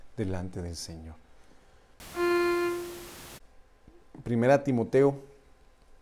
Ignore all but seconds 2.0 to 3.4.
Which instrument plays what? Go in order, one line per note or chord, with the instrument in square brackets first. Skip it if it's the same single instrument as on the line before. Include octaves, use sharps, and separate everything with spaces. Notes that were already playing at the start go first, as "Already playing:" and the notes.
[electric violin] F4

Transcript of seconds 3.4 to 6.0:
Primera Timoteo